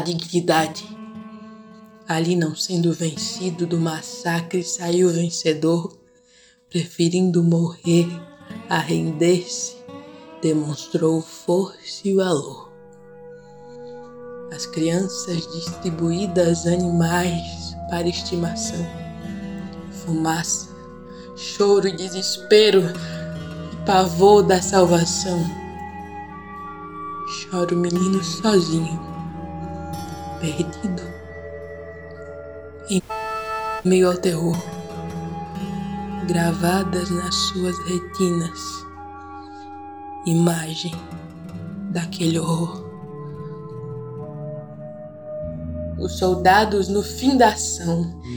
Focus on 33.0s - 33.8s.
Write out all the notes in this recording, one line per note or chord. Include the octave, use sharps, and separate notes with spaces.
A4 E5 A5